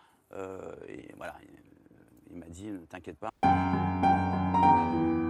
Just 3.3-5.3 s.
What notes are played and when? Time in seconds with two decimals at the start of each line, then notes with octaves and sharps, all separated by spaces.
3.43 F#2 G5
3.73 F#2
4.03 F#2 G5
4.33 F#2
4.54 A#5
4.63 E2 G5
4.93 E3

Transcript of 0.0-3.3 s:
euh, et voilà. Il, m'a dit, ne t'inquiète pas.